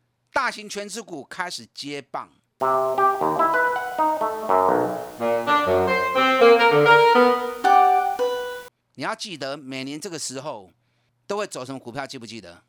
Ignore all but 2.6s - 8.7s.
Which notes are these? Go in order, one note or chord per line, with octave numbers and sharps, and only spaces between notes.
C3
G4
D#2
E4
B4
F#5
D#4
A3
F#2
B1
A#2
D4
F#2
C5
C4
A#3
A#4
D3
A#4
B3
G4 D5 F#5
B4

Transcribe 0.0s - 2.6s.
大型全资股开始接棒。